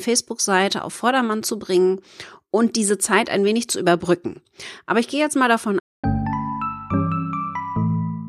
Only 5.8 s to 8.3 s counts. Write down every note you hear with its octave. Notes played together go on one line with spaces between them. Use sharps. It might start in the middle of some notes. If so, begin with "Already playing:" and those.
G1 G2 D3 A3 C#4 G5
A5
B5
E6
G2 E3 G3 C#4 D6
E6
D6
B5
A2 E3 A3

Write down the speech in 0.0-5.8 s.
Facebook-Seite auf Vordermann zu bringen und diese Zeit ein wenig zu überbrücken. Aber ich gehe jetzt mal davon